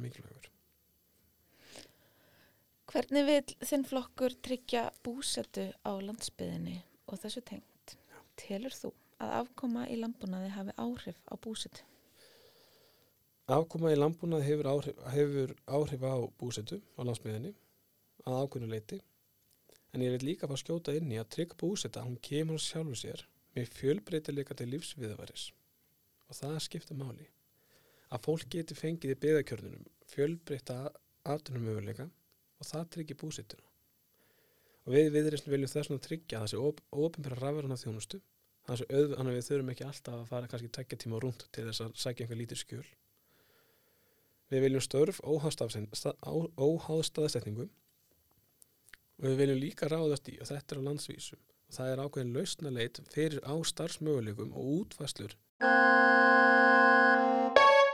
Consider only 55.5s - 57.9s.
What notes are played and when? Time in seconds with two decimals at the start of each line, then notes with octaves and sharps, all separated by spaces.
55.61 A#3 C4 C6 F#6 G#6
57.56 C#5 D5 A5